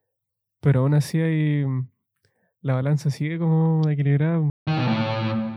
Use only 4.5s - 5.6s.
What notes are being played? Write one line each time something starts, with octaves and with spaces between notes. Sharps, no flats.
D#3
B2
A2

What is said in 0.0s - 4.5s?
pero aún así hay. La balanza sigue como equilibrada